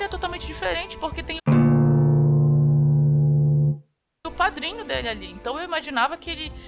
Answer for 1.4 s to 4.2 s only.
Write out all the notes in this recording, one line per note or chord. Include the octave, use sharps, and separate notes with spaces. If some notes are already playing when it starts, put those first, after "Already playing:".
D2 A#2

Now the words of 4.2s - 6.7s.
o padrinho dele ali. Então eu imaginava que ele,